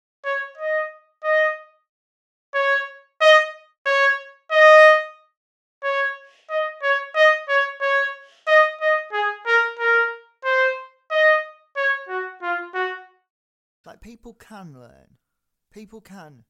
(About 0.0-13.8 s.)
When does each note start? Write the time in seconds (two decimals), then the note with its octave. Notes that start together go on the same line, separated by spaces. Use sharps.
0.25 C#5
0.58 D#5
1.23 D#5
2.54 C#5
3.21 D#5
3.86 C#5
4.52 D#5
5.83 C#5
6.50 D#5
6.82 C#5
7.15 D#5
7.49 C#5
7.81 C#5
8.47 D#5
8.80 D#5
9.12 G#4
9.46 A#4
9.79 A#4
10.44 C5
11.11 D#5
11.76 C#5
12.09 F#4
12.42 F4
12.74 F#4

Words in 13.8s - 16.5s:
Like people can learn. People can.